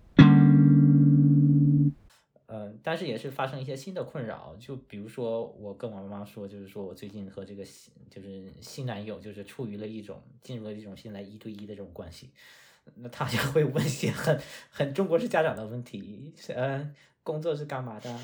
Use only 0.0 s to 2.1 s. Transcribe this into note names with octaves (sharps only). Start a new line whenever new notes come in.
D3 G3 A#3 C#4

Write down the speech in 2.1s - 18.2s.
嗯，但是也是发生一些新的困扰，就比如说我跟我妈妈说，就是说我最近和这个新就是新男友就是处于了一种进入了一种现在一对一的这种关系，那他就会问一些很很中国式家长的问题，嗯，工作是干嘛的？